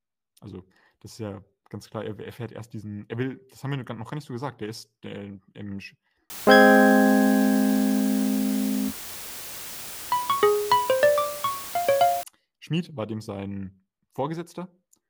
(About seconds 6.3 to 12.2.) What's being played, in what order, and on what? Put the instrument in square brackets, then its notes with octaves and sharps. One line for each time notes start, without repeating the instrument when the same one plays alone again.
[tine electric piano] G#3 C4 G6 G#6
[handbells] B5
C#6
G#4
B5
C5
D5
D6
C#6
F5
C#5
F5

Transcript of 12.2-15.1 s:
Schmied war dem sein Vorgesetzter